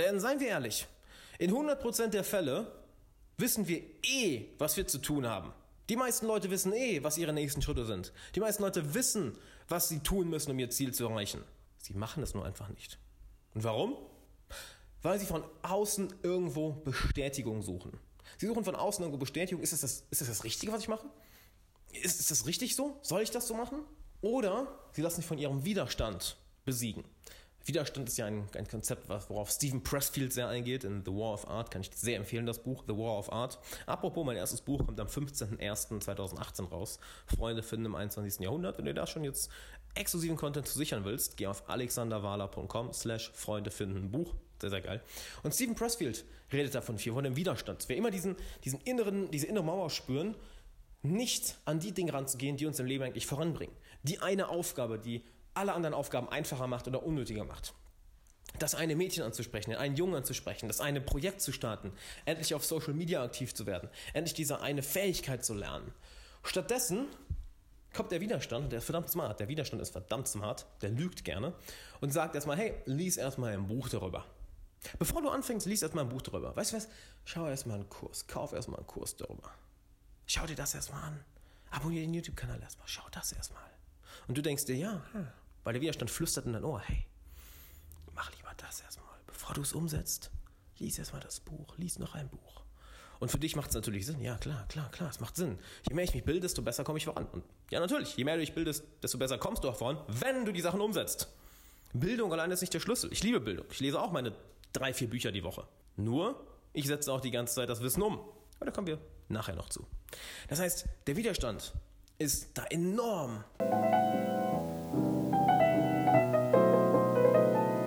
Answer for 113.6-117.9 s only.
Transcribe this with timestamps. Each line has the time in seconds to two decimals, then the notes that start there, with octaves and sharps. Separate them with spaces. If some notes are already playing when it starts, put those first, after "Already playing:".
Already playing: A2 G3 C4 B4 C5 E5
113.71 A2 F#5
113.83 E5
113.93 F#5
114.13 G3 C4
114.52 E2
114.93 C3 D#3 G3
115.33 E2 G5
115.48 F#5
115.60 E5
115.73 C3 D#3 G3
116.07 F#5
116.14 B2 E5
116.33 D#5
116.53 F#3 A3 E4 C5
116.73 C5
116.94 B2 C5
117.15 B4
117.25 C5
117.34 F#3 A3 E4 D#5
117.55 A5